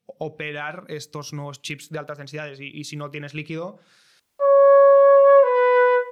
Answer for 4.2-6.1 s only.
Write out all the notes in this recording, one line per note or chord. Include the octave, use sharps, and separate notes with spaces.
C#5
B4